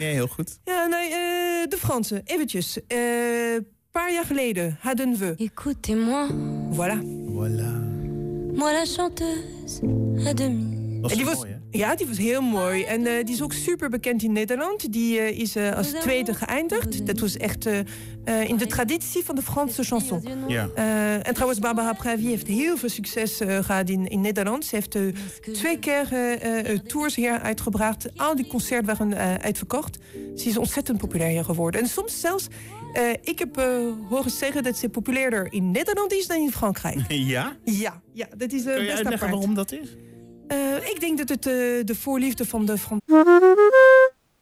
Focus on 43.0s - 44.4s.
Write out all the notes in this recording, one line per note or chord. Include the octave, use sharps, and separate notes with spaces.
D#4
F4
F#4
G#4
C5